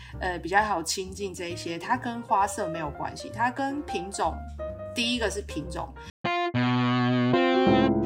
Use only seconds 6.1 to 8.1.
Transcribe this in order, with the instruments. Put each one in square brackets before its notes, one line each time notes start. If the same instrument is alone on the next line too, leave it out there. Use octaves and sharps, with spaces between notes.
[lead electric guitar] F4
B2
[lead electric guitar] C4 [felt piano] F4
[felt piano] F#4
C#2 A2